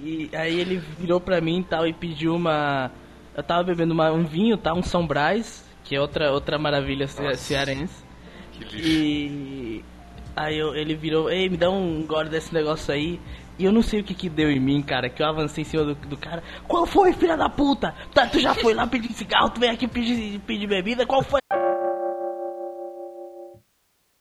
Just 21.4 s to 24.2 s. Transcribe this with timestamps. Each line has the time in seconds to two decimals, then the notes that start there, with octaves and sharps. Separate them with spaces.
21.51 F4 C#5 D5 G5